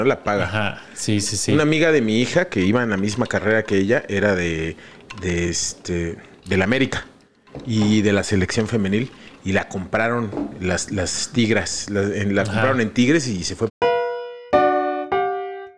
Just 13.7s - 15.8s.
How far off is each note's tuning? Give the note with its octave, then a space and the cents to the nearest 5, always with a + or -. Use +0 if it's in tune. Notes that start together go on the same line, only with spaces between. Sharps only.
B4 -35 F5 -25
D4 +0 F#4 -10 D5 +25
G4 -5 F5 +45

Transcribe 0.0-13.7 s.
La paga. Ajá, sí, sí, sí. Una amiga de mi hija que iba en la misma carrera que ella era de, de este del América y de la selección femenil y la compraron las, las tigras, la, en- la compraron en Tigres y se fue